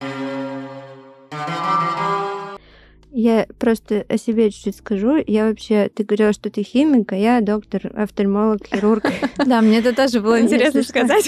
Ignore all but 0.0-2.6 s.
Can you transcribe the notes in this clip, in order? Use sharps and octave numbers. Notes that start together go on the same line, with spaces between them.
C3
D3
E3
F#3
E3
G3